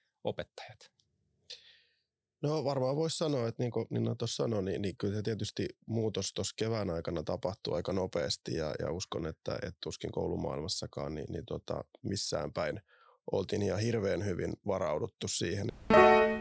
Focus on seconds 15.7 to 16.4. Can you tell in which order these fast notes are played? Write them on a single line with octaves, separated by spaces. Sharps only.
A3 D#5 F#4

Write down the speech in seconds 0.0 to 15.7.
opettajat? No varmaan voisi sanoa, että niin kuin Nina tuossa sanoi, niin, niin kyllä se tietysti muutos tuossa kevään aikana tapahtuu aika nopeasti ja, ja uskon, että, että tuskin koulumaailmassakaan niin, niin tota, missään päin oltiin ihan hirveän hyvin varauduttu siihen.